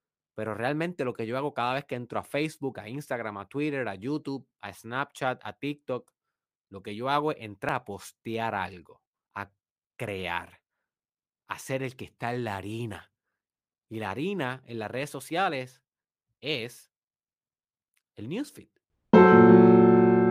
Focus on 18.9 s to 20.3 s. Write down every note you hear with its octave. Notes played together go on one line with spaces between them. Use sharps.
F#3 A4 C5
A#2
F#3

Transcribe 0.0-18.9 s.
Pero realmente lo que yo hago cada vez que entro a Facebook, a Instagram, a Twitter, a YouTube, a Snapchat, a TikTok, lo que yo hago es entrar a postear algo, crear, a ser el que está en la harina. Y la harina en las redes sociales es el newsfeed.